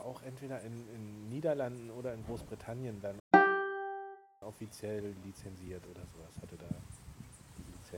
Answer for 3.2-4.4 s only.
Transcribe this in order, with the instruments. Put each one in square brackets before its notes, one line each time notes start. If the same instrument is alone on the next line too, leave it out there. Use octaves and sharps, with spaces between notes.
[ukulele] G4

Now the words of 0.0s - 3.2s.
auch entweder in, in Niederlanden oder in Großbritannien dann